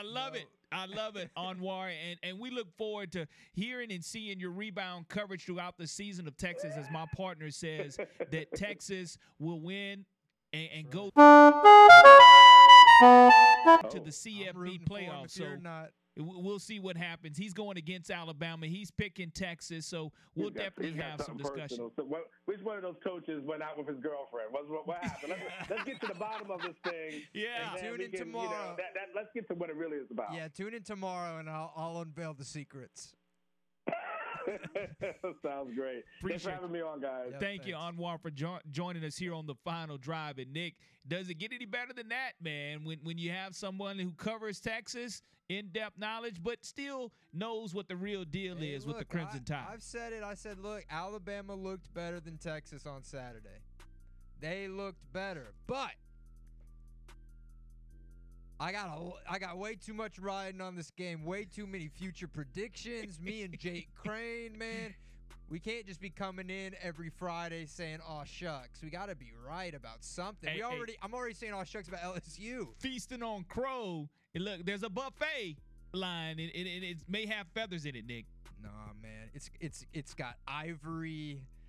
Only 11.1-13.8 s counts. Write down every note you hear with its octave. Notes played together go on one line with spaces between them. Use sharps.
D4
G#4
F5
C#5
B5
B5
A#5
B3
A5
E4